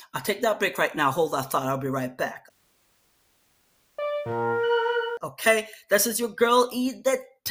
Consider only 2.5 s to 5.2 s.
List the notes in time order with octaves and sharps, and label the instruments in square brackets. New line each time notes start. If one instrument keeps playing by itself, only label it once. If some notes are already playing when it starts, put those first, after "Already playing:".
[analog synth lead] D5
[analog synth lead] A#2 [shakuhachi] A#4
[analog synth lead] F#6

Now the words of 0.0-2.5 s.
I'll take that break right now. Hold that thought. I'll be right back.